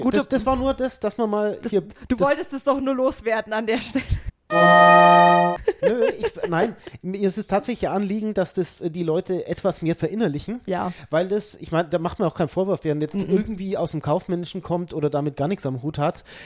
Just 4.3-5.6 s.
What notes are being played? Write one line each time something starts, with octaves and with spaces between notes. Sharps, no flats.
F3 D#5